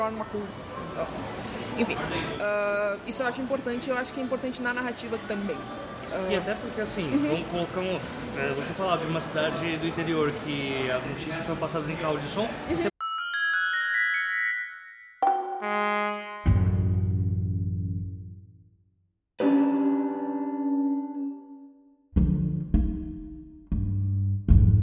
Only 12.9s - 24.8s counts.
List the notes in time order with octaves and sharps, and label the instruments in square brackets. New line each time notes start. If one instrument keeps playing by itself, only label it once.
[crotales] E6
F6
G#6
F#6
A#6
B6
C#7
[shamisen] F#4 G5
[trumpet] G#3
[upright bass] A1 F#2
[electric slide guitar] C#4 D4 G4 B4
[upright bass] D3 F3
D#4
G2
G#1 F2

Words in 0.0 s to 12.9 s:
hora numa curva, sabe? Enfim, ah, isso eu acho importante, eu acho que é importante na narrativa também. E até porque assim, Uhum. vamos colocar um. é, você falava de uma cidade do interior que as notícias são passadas em carro de som, você